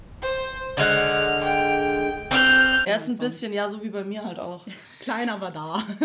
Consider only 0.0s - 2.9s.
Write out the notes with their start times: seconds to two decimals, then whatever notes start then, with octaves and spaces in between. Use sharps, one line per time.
0.21 C5
0.77 D3 G#3 F#5 F6
1.43 G5
2.31 C4 F6 G6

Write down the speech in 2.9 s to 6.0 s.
er ist ein bisschen, ja, so wie bei mir halt auch. Kleiner, aber da.